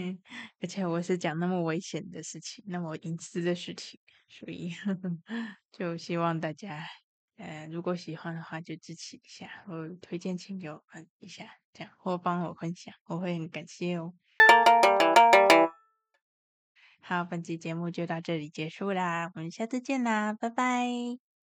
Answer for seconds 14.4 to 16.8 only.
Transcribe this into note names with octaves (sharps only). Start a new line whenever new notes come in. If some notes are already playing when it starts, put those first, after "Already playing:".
Already playing: A4 A5
A#3
A#3
G3
E3
A#3
G3
E3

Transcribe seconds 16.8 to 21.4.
好，本期节目就到这里结束啦，我们下次见啦，拜拜，